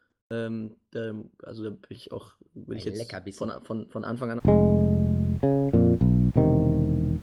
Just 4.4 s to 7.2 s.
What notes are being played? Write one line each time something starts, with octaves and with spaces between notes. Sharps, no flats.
F1 G#3
C#3
F2 A#2
B1
E1 C3 D#3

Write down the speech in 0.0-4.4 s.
Ähm, da, also da bin ich auch, würde ich jetzt von, von, von Anfang an